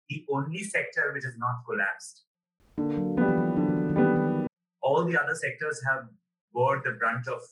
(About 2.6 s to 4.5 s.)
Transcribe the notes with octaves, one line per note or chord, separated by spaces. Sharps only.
D3 A#3
F#3
F3 G3 B3
E3
F3
D3 F#3
E3
F3
D#3
E3 G3 B3
D#3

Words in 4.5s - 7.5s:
All the other sectors have bore the brunt of